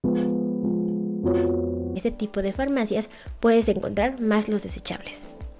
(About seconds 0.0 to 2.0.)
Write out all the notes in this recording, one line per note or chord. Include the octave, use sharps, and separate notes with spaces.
F3 G#3 B3
F3 G#3 B3
F2 F3 B3 F#4 C#5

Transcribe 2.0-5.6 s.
ese tipo de farmacias puedes encontrar más los desechables.